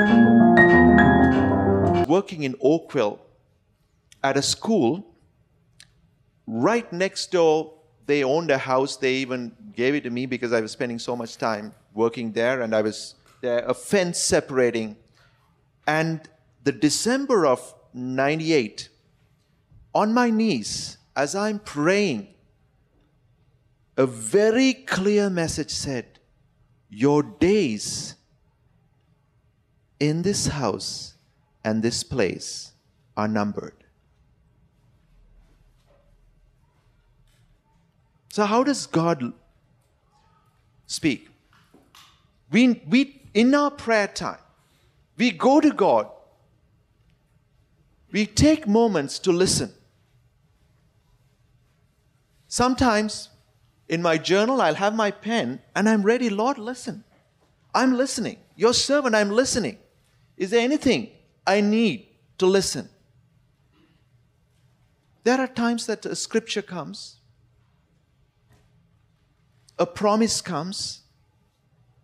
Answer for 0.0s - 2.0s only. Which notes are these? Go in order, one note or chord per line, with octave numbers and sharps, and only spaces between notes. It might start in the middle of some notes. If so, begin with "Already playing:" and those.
Already playing: G#3 G#6
A#2
A#2
F3
F3 A#6
E2
G#3
G#6
C3
C4
G2
G2
G3
F3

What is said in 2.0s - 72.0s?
working in Oakville at a school. Right next door, they owned a house. They even gave it to me because I was spending so much time working there, and I was there, a fence separating. And the December of 98, on my knees, as I'm praying, a very clear message said, Your days in this house and this place are numbered. So, how does God speak? We, we, in our prayer time, we go to God, we take moments to listen. Sometimes in my journal, I'll have my pen and I'm ready, Lord, listen. I'm listening. Your servant, I'm listening. Is there anything I need to listen? There are times that a scripture comes, a promise comes,